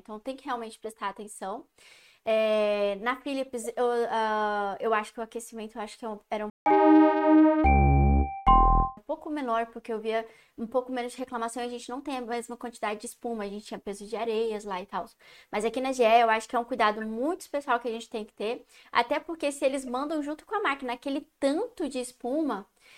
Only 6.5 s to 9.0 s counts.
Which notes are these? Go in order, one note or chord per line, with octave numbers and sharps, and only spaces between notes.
D#4 G4 G#5
C#2 G5 D7
E1 G5 C6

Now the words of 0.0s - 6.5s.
Então tem que realmente prestar atenção. É, na Philips, eu, uh, eu acho que o aquecimento acho que é era um